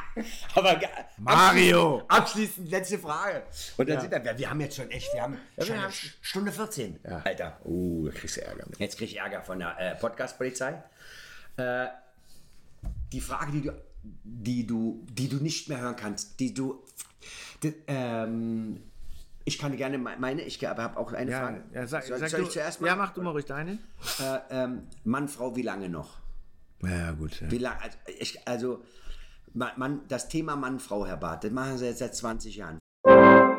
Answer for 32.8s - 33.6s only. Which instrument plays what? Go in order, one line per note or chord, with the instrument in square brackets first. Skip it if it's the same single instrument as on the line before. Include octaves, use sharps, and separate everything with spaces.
[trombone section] A2 G3 C4 C5